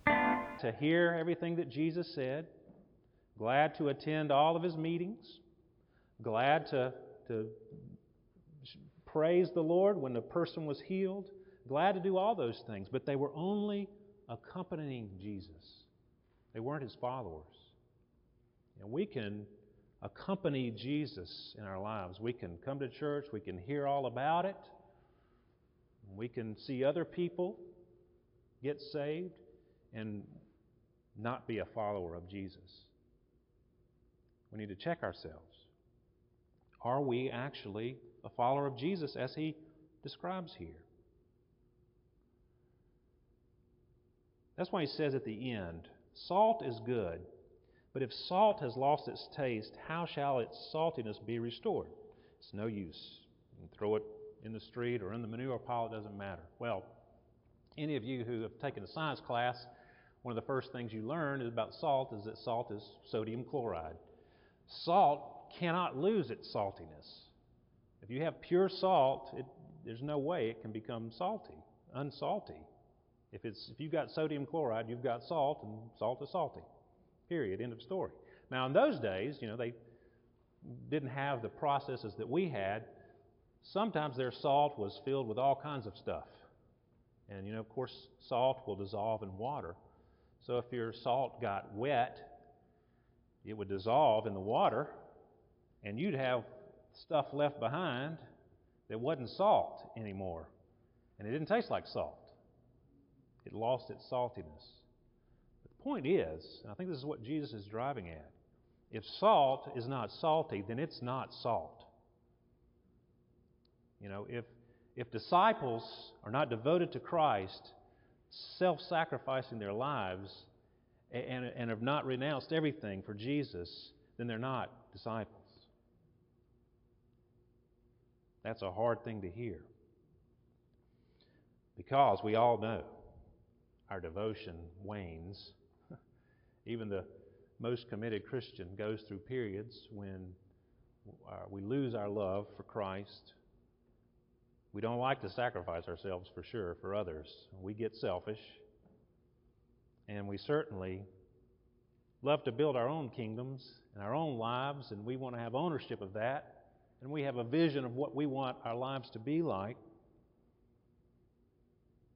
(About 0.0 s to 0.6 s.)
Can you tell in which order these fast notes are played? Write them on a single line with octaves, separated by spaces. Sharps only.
D4 A3 B3 F4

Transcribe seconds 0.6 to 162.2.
to hear everything that Jesus said, glad to attend all of his meetings, glad to, to praise the Lord when a person was healed, glad to do all those things, but they were only accompanying Jesus. They weren't his followers. And we can accompany Jesus in our lives. We can come to church, we can hear all about it, we can see other people get saved and not be a follower of Jesus. We need to check ourselves. Are we actually a follower of Jesus as he describes here? That's why he says at the end salt is good, but if salt has lost its taste, how shall its saltiness be restored? It's no use. Throw it in the street or in the manure pile, it doesn't matter. Well, any of you who have taken a science class, one of the first things you learn is about salt is that salt is sodium chloride. Salt cannot lose its saltiness. If you have pure salt, it, there's no way it can become salty, unsalty. If, it's, if you've got sodium chloride, you've got salt, and salt is salty. Period. End of story. Now, in those days, you know, they didn't have the processes that we had. Sometimes their salt was filled with all kinds of stuff. And, you know, of course, salt will dissolve in water. So if your salt got wet, it would dissolve in the water, and you'd have stuff left behind that wasn't salt anymore. And it didn't taste like salt, it lost its saltiness. But the point is, and I think this is what Jesus is driving at if salt is not salty, then it's not salt. You know, if, if disciples are not devoted to Christ, self sacrificing their lives, and, and have not renounced everything for Jesus, then they're not disciples. That's a hard thing to hear. Because we all know our devotion wanes. Even the most committed Christian goes through periods when uh, we lose our love for Christ, we don't like to sacrifice ourselves for sure for others. We get selfish. And we certainly love to build our own kingdoms and our own lives, and we want to have ownership of that. And we have a vision of what we want our lives to be like.